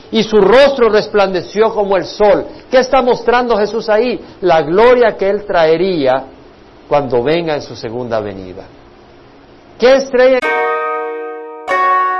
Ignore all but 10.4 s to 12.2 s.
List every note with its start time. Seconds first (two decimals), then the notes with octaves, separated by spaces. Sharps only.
10.42 D#4 F#4 A#4 D#5
11.68 F#4 C#5 F#5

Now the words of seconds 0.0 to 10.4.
y su rostro resplandeció como el sol. ¿Qué está mostrando Jesús ahí? La gloria que él traería cuando venga en su segunda venida. ¿Qué estrella